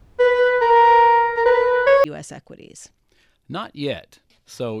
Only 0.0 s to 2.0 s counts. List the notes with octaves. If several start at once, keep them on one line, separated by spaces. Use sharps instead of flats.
B4
A#4
A#4
B4
C#5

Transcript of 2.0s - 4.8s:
U.S. equities? Not yet. So